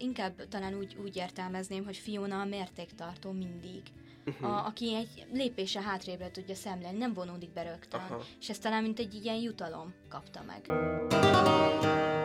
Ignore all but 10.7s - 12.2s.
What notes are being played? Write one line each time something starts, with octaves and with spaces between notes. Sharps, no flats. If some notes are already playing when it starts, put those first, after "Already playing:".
Already playing: E2 D#3
F#2 D#3 E4
G4
F#4
D#4
E2 D#3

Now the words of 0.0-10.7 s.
Inkább talán úgy, úgy értelmezném, hogy Fiona a mértéktartó mindig. Mhm. A, aki egy lépése hátrébre tudja szemlélni, nem vonódik be rögtön. Aha. És ezt talán mint egy ilyen jutalom kapta meg.